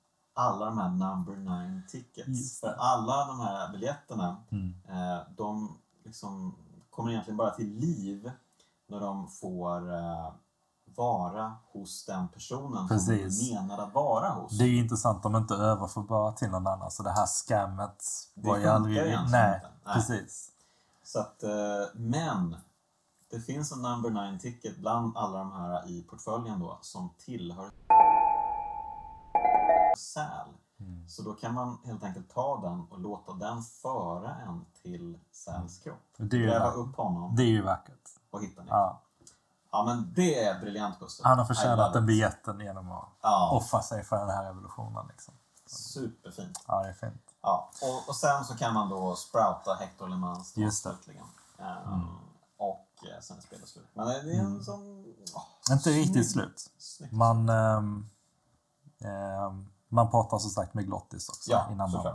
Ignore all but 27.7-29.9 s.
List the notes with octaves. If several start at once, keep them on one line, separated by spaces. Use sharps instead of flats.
A5
G#5
G#5
F#5
G#5
E5
F#5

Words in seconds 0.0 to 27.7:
alla de här number nine tickets. För alla de här biljetterna, Mm. eh, de liksom kommer egentligen bara till liv när de får eh, vara hos den personen Precis. som de menar att vara hos. Det är intressant de inte överförbara till någon annan. Så det här scammet Det var ju aldrig... Nej. Nej. precis. Så att, eh, men det finns en number nine ticket bland alla de här i portföljen då som tillhör